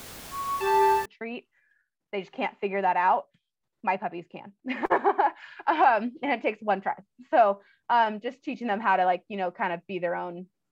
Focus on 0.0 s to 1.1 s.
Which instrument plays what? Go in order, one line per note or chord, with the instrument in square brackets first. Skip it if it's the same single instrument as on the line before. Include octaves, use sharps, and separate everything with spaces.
[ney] C#6
[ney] G4 [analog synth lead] A5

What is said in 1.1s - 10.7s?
treat. They just can't figure that out my puppies can. um, and it takes one try. So um, just teaching them how to like, you know, kind of be their own,